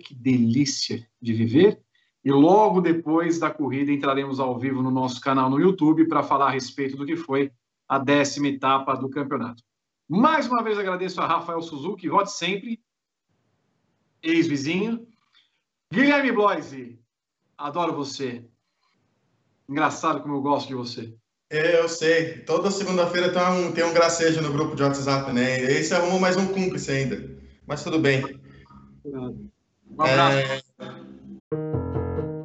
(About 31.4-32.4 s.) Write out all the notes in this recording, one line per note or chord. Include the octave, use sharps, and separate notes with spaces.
D#3
F1
F1
D#3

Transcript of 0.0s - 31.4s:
Que delícia de viver. E logo depois da corrida entraremos ao vivo no nosso canal no YouTube para falar a respeito do que foi a décima etapa do campeonato. Mais uma vez agradeço a Rafael Suzuki, vote sempre, ex-vizinho. Guilherme Bloise, adoro você. Engraçado como eu gosto de você. É, eu sei. Toda segunda-feira tem um, tem um gracejo no grupo de WhatsApp, né? E aí você arruma mais um cúmplice ainda. Mas tudo bem. Um abraço. É...